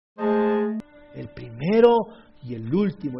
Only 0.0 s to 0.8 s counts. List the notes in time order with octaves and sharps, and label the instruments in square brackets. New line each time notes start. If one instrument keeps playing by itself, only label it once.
[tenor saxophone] G#3 [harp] A3 D#5 [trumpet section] C5 A5